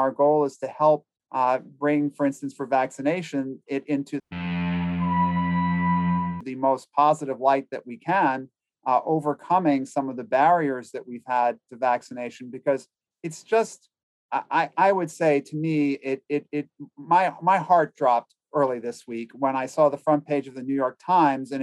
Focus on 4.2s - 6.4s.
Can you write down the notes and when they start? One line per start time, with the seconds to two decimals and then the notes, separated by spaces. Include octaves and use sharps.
4.32 F2
5.01 B5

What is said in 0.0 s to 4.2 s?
our goal is to help uh, bring, for instance, for vaccination, it into